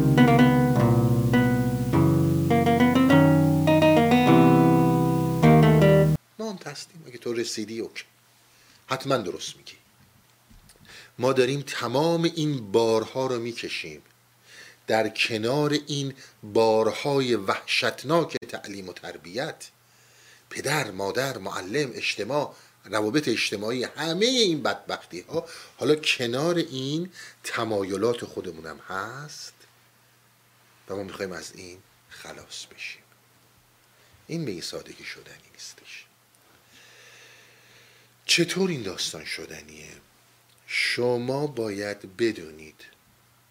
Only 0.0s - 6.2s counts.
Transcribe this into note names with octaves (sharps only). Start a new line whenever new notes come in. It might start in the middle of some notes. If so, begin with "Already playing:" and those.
Already playing: C#2 C3 D#3
B3
A#3
B3
C2 A#2
B3
F#2 C#3 E3
A#3
A#3
B3
C4
F#2 D#3 C#4
D#4
D#4
A#3
B3
C2 C3 E3
D#2 D#3 A#3
A3
G3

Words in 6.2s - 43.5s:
ما هم تستیم اگه تو رسیدی اوکی. حتما درست میگی. ما داریم تمام این بارها رو می‌کشیم در کنار این بارهای وحشتناک تعلیم و تربیت. پدر مادر معلم اجتماع روابط اجتماعی همه این بدبختی ها حالا کنار این تمایلات خودمونم هست و ما می‌خوایم از این خلاص بشیم. این به این سادگی شدنی نیستش. چطور این داستان شدنیه؟ شما باید بدونید.